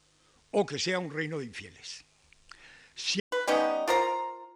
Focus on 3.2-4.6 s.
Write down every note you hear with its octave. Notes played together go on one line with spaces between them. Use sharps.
B4
G3 B3 C#4 D#4
F4 A#4 C5 A#5